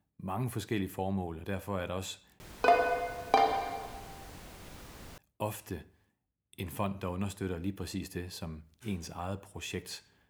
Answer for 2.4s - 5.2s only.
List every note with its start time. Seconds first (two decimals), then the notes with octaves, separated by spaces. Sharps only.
2.64 B4 F5
3.34 F5 G5